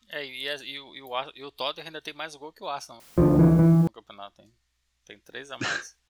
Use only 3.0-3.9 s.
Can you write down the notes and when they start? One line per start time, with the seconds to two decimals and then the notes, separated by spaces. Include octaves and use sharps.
3.18 D2 D3 F3
3.39 E3
3.59 E3